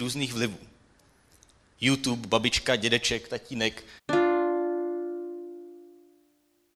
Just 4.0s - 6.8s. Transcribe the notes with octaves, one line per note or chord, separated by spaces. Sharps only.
D4 F4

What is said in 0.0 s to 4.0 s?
různých vlivů. YouTube, babička, dědeček, tatínek,